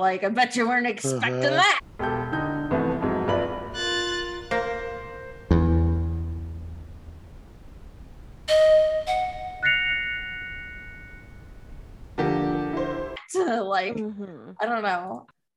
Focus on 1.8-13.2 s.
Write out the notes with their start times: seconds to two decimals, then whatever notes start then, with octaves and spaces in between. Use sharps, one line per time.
1.99 E1 G4 A4 G6
2.32 D3 D#4 G6
2.71 C2 F2 E3 A3 B3
3.01 F2 G#2 F#3
3.28 A#1 F4 B4 D5 B5 F#7
3.75 F4 A#4 F#6 A6
4.51 A#3 C5
5.51 E2
8.48 D#5
9.07 F#5
9.63 F#6 A6 A#6 C7 C#7 F7
12.18 D3 F3 A#3 G4
12.73 E4 C5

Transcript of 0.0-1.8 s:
Like I bet you weren't expecting Uh-huh.